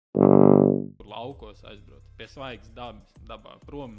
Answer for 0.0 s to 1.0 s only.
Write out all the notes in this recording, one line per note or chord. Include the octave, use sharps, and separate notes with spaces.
G1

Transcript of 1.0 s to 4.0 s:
kur laukos aizbraukt, pie svaigas dabas, dabā, prom